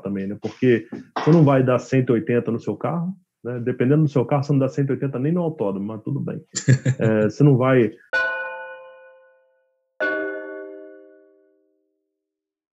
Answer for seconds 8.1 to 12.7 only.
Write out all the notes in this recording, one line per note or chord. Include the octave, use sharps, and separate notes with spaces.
C5 E5 A5 C6
D#4 G4 C5 D#5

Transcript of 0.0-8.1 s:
também, né? Porque você não vai dar 180 no seu carro, né? Dependendo do seu carro, você não dá 180 nem no autódromo, mas tudo bem. É, você não vai